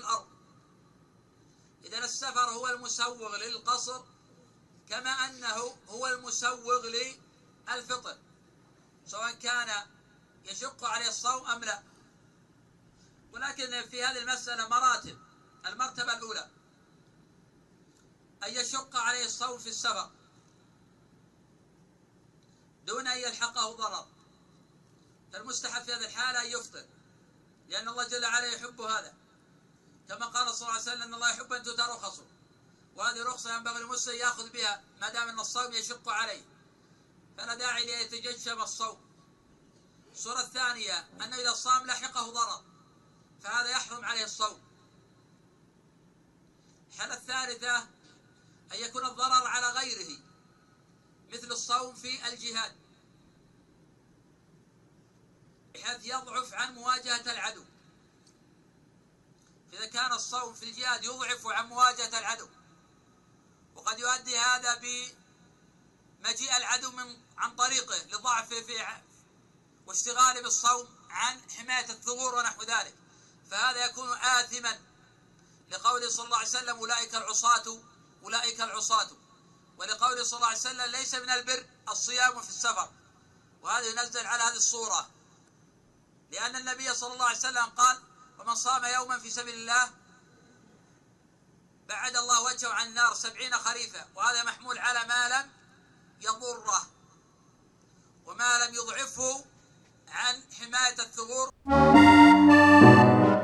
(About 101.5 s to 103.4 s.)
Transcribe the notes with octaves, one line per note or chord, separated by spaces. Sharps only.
D#2 C#4
G2 F5 A#5
D5 A5
G#2 B2
G3 G#3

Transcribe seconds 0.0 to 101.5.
الأرض. السفر هو المسوغ للقصر كما أنه هو المسوغ للفطر سواء كان يشق عليه الصوم أم لا. ولكن في هذه المسألة مراتب. المرتبة الأولى. أن يشق عليه الصوم في السفر. دون أن يلحقه ضرر. فالمستحب في هذه الحالة أن يفطر. لأن الله جل وعلا يحب هذا. كما قال صلى الله عليه وسلم أن الله يحب أن تؤتى رخصه. وهذه رخصة ينبغي المسلم يأخذ بها ما دام أن الصوم يشق عليه. فلا داعي ليتجشم الصوم. الصورة الثانية أنه إذا صام لحقه ضرر. فهذا يحرم عليه الصوم. الحالة الثالثة أن يكون الضرر على غيره مثل الصوم في الجهاد. بحيث يضعف عن مواجهة العدو. إذا كان الصوم في الجهاد يضعف عن مواجهة العدو. وقد يؤدي هذا بمجيء العدو من عن طريقه لضعفه في واشتغاله بالصوم عن حماية الثغور ونحو ذلك. فهذا يكون آثما لقوله صلى الله عليه وسلم أولئك العصاة أولئك العصاة. ولقوله صلى الله عليه وسلم ليس من البر الصيام في السفر. وهذا ينزل على هذه الصورة. لأن النبي صلى الله عليه وسلم قال ومن صام يوما في سبيل الله بعد الله وجهه عن النار سبعين خريفا وهذا محمول على ما لم يضره. وما لم يضعفه عن حماية الثغور